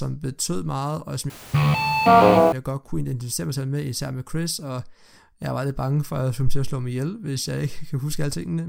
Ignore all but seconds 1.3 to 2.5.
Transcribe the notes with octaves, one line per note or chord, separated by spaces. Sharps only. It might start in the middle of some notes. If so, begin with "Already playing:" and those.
D2
A5
F#3 A#3 C4
G#2
E3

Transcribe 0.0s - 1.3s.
som betød meget, og som